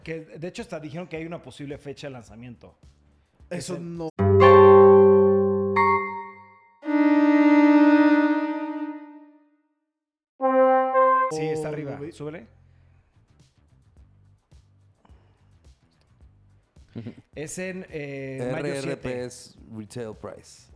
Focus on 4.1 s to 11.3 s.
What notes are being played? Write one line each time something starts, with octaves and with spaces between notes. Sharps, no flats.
G2
C5 C#5 G5 A5
A#5 C#6 C7
D4 D#4
C4
C5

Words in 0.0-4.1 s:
Que de hecho hasta dijeron que hay una posible fecha de lanzamiento. Eso Es no.